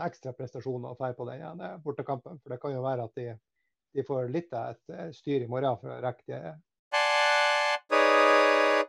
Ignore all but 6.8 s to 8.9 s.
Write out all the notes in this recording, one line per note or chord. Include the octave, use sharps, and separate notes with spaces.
D5 F#5 G#5 A5 C6 F#6
D#4 G#4 B4 C#5 D5 D#6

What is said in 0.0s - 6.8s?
ekstra prestasjon å dra på den ene bortekampen. For det kan jo være at de, de får litt av et styr i morgen for å rekke